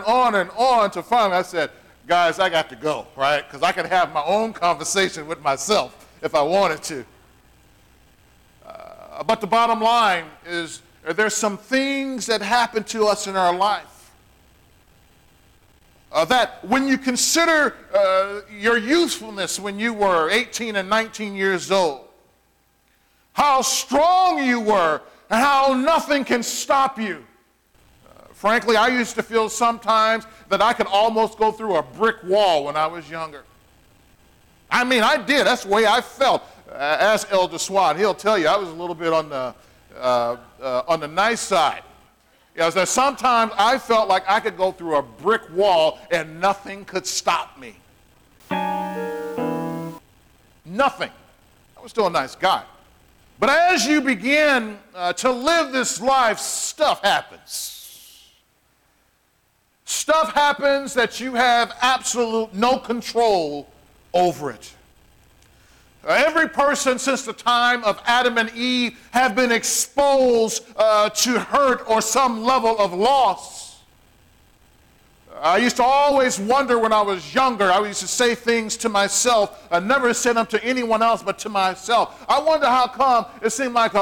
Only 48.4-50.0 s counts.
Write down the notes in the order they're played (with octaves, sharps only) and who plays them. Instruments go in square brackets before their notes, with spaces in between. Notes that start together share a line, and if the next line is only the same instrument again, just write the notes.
[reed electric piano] F#3 [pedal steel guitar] D4 D#4 G#5 [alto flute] A5
[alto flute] A#4
[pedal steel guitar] E3 [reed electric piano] B3 D4